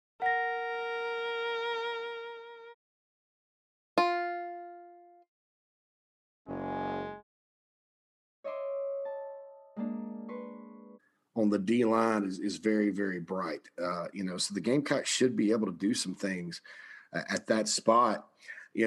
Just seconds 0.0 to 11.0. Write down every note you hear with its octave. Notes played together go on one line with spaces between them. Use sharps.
A#4 F#5 A#6
F4
F#1 G#3 C#4
C#5 D#5 E5 C6 D6
A5
G#3 A#3 D4
B4 C6 C#6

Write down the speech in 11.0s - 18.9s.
on the D line is, is very very bright. Uh, you know, so the Gamecocks should be able to do some things uh, at that spot. You